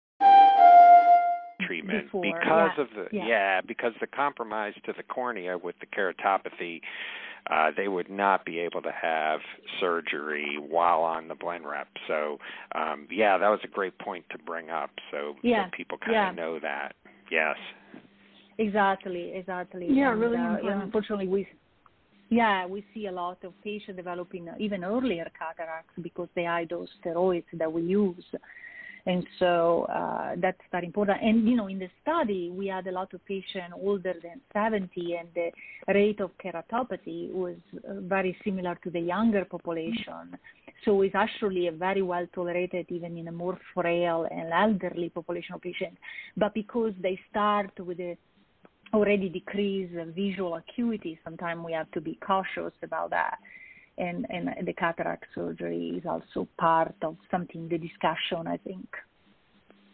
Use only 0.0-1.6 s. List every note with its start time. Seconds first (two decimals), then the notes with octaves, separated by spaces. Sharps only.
0.22 G5
0.59 F5